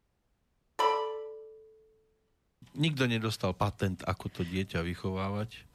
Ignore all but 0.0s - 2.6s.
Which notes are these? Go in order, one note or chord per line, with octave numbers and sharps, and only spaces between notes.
A4 D5 B5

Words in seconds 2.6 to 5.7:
nikto nedostal patent, ako to dieťa vychovávať.